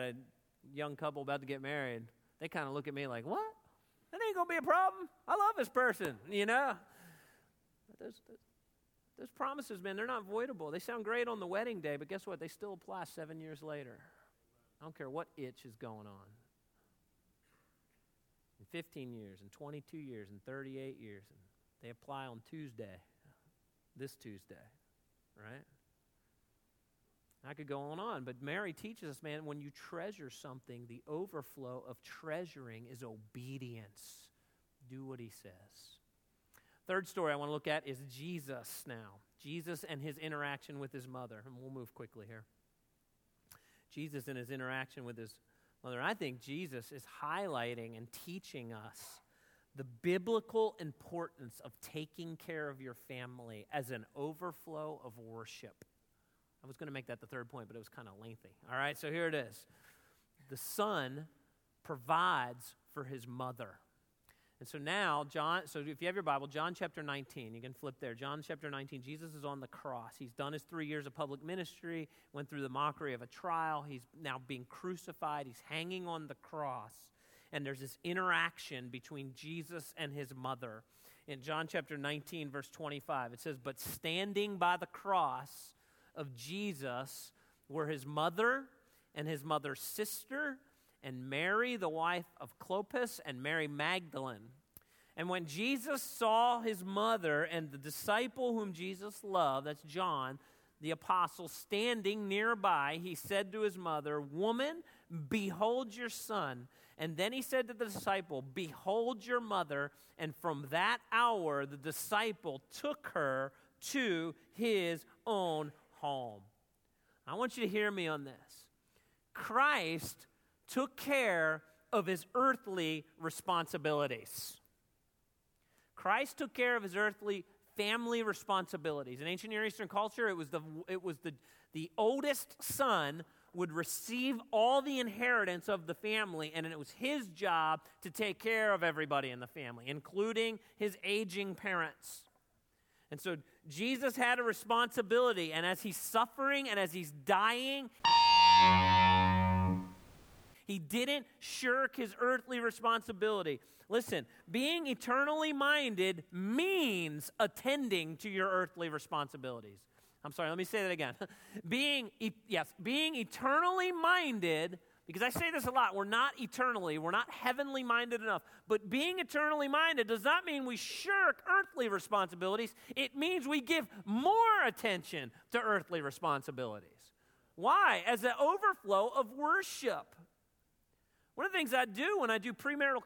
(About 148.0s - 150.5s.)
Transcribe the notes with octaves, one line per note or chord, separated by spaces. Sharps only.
F#2 A#5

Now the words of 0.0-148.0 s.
a young couple about to get married, they kind of look at me like, What? That ain't going to be a problem. I love this person, you know? Those, those, those promises, man, they're not voidable. They sound great on the wedding day, but guess what? They still apply seven years later. I don't care what itch is going on. In 15 years, and 22 years, and 38 years, and they apply on Tuesday, this Tuesday, right? I could go on and on, but Mary teaches us, man, when you treasure something, the overflow of treasuring is obedience. Do what he says. Third story I want to look at is Jesus now. Jesus and his interaction with his mother. And we'll move quickly here. Jesus and his interaction with his mother. I think Jesus is highlighting and teaching us the biblical importance of taking care of your family as an overflow of worship. I was going to make that the third point, but it was kind of lengthy. All right, so here it is. The son provides for his mother. And so now, John, so if you have your Bible, John chapter 19, you can flip there. John chapter 19, Jesus is on the cross. He's done his three years of public ministry, went through the mockery of a trial. He's now being crucified, he's hanging on the cross. And there's this interaction between Jesus and his mother. In John chapter 19, verse 25, it says, But standing by the cross of Jesus were his mother and his mother's sister and Mary, the wife of Clopas, and Mary Magdalene. And when Jesus saw his mother and the disciple whom Jesus loved, that's John, the apostle, standing nearby, he said to his mother, Woman, behold your son. And then he said to the disciple, Behold your mother. And from that hour, the disciple took her to his own home. I want you to hear me on this. Christ took care of his earthly responsibilities. Christ took care of his earthly family responsibilities. In ancient Near Eastern culture, it was the, it was the, the oldest son would receive all the inheritance of the family, and it was his job to take care of everybody in the family, including his aging parents. And so Jesus had a responsibility, and as he's suffering and as he's dying,